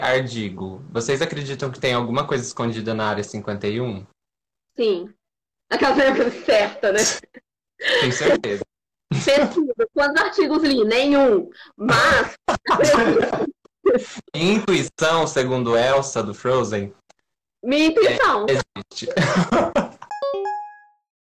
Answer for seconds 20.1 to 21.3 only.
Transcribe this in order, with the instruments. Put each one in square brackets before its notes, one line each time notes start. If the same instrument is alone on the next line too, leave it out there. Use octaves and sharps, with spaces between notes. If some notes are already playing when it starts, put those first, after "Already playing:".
[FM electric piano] G#5
C#5
G4
G#5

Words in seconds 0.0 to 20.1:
Ardigo. Vocês acreditam que tem alguma coisa escondida na área 51? Sim. Aquela pergunta certa, né? Tenho certeza. Pesquisa. Quantos artigos li? Nenhum. Mas, Intuição, segundo Elsa do Frozen, minha intuição. existe.